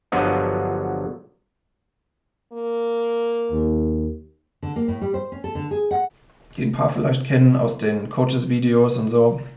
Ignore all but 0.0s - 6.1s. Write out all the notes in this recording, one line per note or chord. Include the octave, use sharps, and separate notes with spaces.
G1 D3 F3 F#3 B3 D#5
A#3
D#2
D3
A#3
A2
G3
C5
C#4
A4
D3
G#4
F#5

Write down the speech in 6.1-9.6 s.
die ein paar vielleicht kennen aus den Coaches-Videos und so,